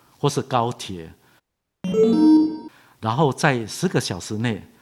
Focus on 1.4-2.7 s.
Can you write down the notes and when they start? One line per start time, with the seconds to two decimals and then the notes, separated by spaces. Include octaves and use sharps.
1.84 F#3
1.94 A4
2.03 A#3
2.13 D#4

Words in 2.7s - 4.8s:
然后在十个小时内